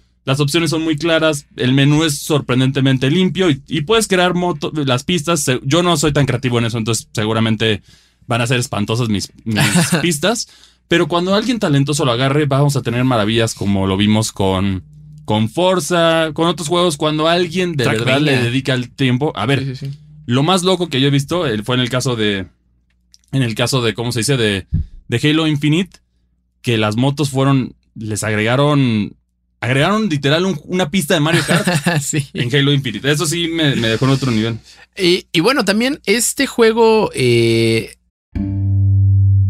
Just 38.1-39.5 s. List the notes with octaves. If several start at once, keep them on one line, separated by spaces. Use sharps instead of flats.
G2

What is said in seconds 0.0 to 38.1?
Las opciones son muy claras. El menú es sorprendentemente limpio y, y puedes crear moto- las pistas. Yo no soy tan creativo en eso, entonces seguramente van a ser espantosas mis, mis pistas. Pero cuando alguien talentoso lo agarre, vamos a tener maravillas como lo vimos con, con Forza, con otros juegos. Cuando alguien de verdad le dedica el tiempo. A ver, Sí, sí, sí. lo más loco que yo he visto eh, fue en el caso de. En el caso de, ¿cómo se dice? De, de Halo Infinite. Que las motos fueron. Les agregaron. Agregaron literal un- una pista de Mario Kart sí. en Halo Infinite. Eso sí me, me dejó en otro nivel. Y, y bueno, también este juego, eh,